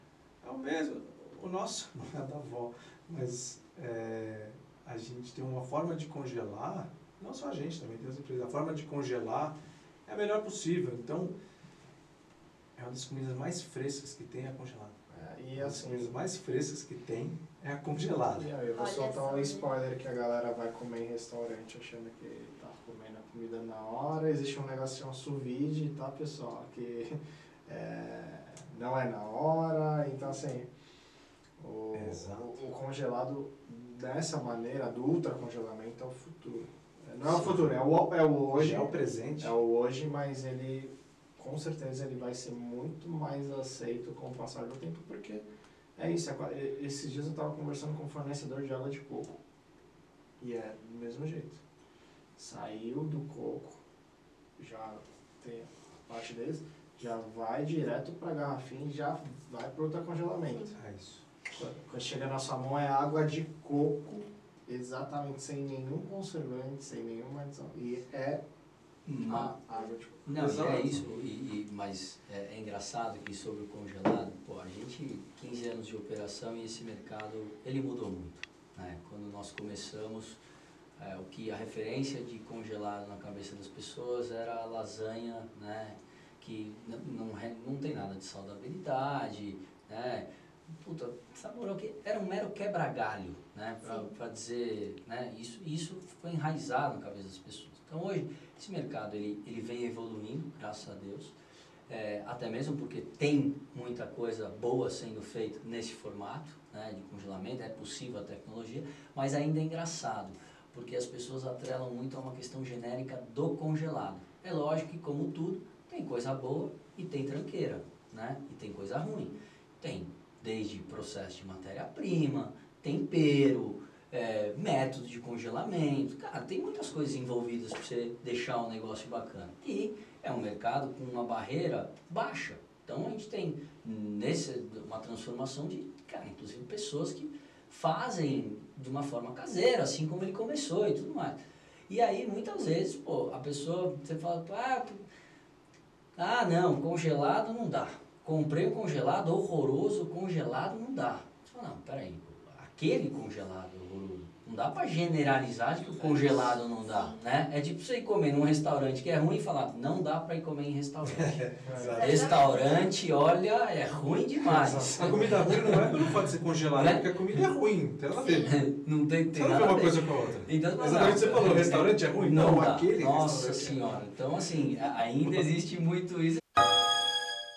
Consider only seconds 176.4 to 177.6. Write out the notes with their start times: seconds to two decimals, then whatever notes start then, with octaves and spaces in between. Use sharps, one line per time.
176.57 B4 D5 F5 G#5 D#6 G#6